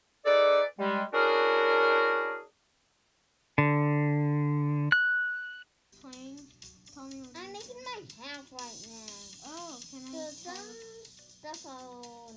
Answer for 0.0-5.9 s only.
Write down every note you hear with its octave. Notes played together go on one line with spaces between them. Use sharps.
D#4 G#4 A4 B4 D5
G3 G#3
C#4 D4 E4 F#4 G#4 A#4
D3
F#6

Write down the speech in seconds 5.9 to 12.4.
playing. Tell me what. I'm making my house right now. Oh, can I? So some stuff I'll